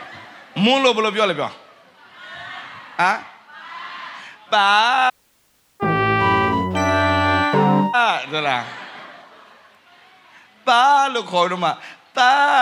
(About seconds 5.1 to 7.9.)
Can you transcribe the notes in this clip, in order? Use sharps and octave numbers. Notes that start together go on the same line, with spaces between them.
A1 G4
F#2 B5
D4 E5 G5 B6
D3 G3 C4 A#5